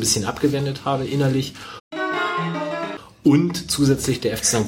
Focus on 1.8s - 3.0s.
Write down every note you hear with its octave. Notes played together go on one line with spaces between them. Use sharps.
D#4 F#4
A3 F4 G#4
E3
D4
E4
G3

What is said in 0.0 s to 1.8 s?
bisschen abgewendet habe innerlich